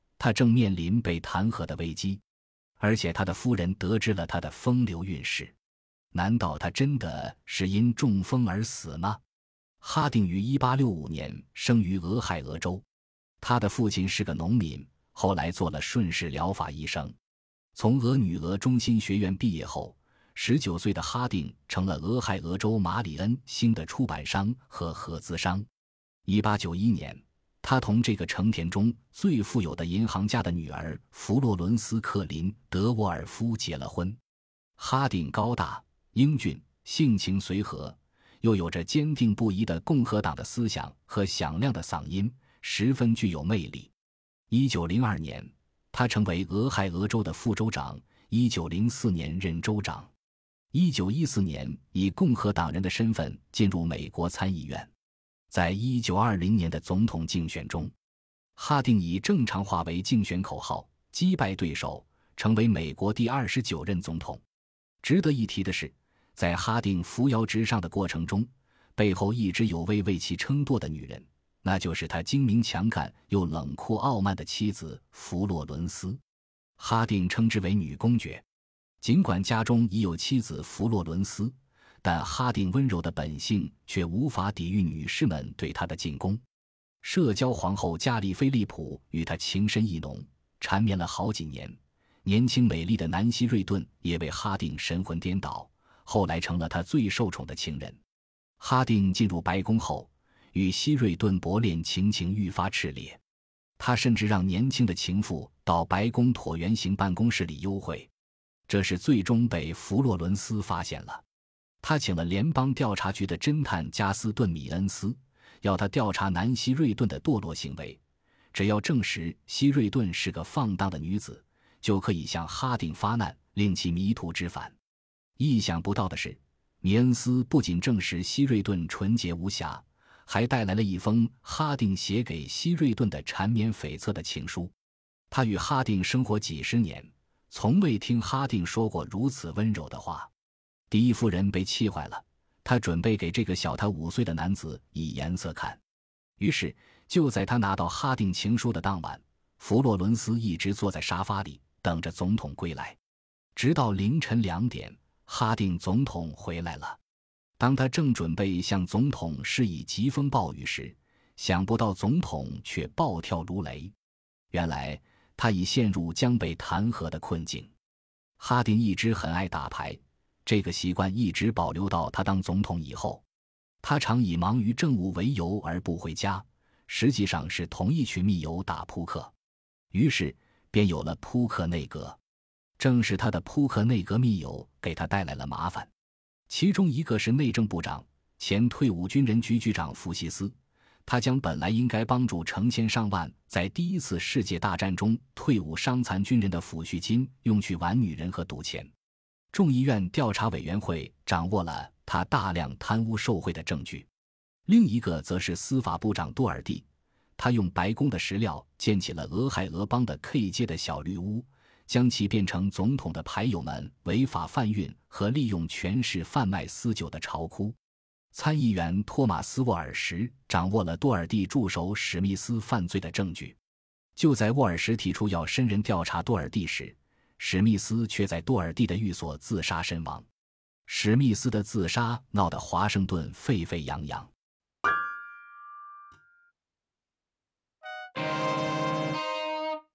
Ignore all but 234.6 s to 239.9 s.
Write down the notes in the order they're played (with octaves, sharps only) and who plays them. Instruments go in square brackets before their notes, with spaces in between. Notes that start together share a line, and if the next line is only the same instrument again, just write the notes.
[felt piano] D6 F6 G6 G#6
[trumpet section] D#5 F#5
[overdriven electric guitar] C#2 D#3 [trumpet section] C5
[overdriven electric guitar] D#4